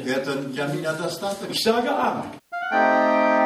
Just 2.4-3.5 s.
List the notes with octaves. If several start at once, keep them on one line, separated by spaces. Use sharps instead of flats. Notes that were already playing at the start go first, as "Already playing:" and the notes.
F5
F#5
A3 C4 D#4 G4 G5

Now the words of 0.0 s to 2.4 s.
Это для меня Ich достаточно. sage Amen.